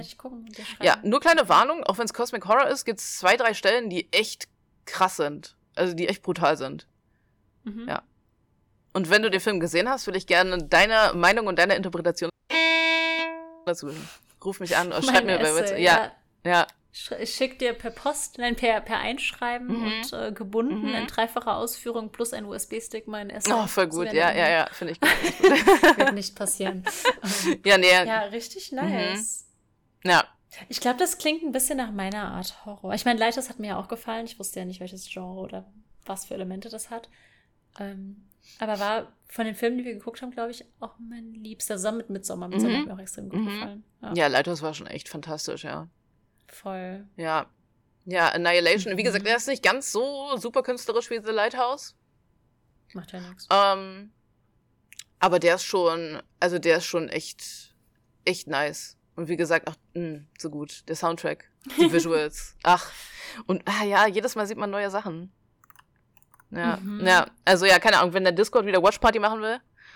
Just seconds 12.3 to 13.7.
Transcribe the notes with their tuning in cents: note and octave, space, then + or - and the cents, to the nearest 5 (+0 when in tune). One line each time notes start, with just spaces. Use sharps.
E4 -20